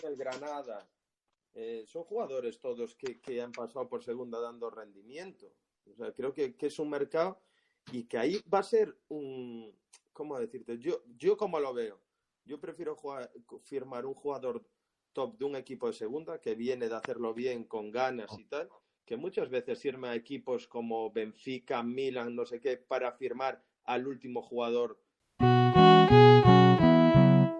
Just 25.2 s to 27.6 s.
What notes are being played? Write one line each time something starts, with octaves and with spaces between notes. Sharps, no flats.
B2 B3 F#4
E3 G#3 C#4 F#4
B2 B3 G#4
B2 F#3 C#4 F#4
E3 B3 E4
C#3 F#3 B3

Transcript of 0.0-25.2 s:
el Granada. son jugadores todos que, han pasado por segunda dando rendimiento. O sea, creo que, es un mercado y que ahí va a ser un. ¿Cómo decirte? Yo, yo como lo veo. Yo prefiero firmar un jugador top de un equipo de segunda que viene de hacerlo bien, con ganas y tal, que muchas veces firma equipos como Benfica, Milan, no sé qué, para firmar al último jugador